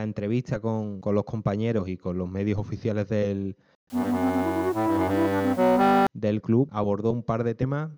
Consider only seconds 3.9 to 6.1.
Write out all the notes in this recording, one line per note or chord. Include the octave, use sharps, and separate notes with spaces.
F#2 B3
G2
B3
F#2
C4
C4
E4
E4
F#4
A2 E4
G2
F#2
G2
D4
E4
D4
C4
F#3 B3
G3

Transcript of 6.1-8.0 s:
club abordó un par de temas.